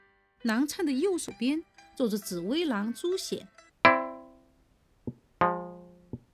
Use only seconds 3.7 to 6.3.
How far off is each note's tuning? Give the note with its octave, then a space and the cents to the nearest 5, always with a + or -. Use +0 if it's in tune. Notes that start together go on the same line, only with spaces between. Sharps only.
C4 -5 E4 +15 D5 -10
F3 +15 G#3 -20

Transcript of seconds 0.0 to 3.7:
郎粲的右手边坐着紫薇郎朱显，